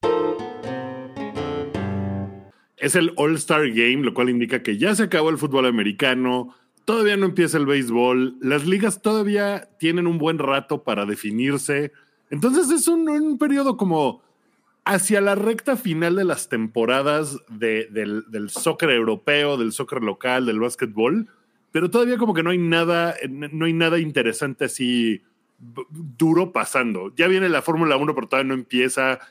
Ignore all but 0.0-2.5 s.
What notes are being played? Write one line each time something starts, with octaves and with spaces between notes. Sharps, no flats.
F3 D#4 F4 A4 A#4 C5
B3
C3 B3 C4
G#3 C#4
F2 D3 C4
G2 B2 G3